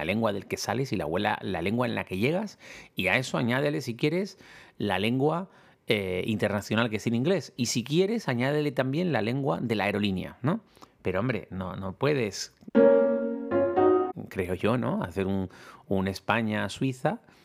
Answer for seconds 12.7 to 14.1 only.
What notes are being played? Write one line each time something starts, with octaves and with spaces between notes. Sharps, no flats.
A#3 C#4
C#4 F4
D#4 F#4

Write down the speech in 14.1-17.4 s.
creo yo, ¿no? Hacer un, un España-Suiza